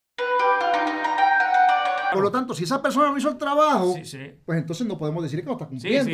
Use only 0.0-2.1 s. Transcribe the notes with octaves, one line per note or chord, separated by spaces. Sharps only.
B4
G4
F4
D#4
D#4
A#5
G5
F#5
F#5
D5
C#5
G5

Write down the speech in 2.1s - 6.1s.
Por lo tanto, si esa persona no hizo el trabajo, Sí, sí. pues entonces no podemos decir que no está cumpliendo.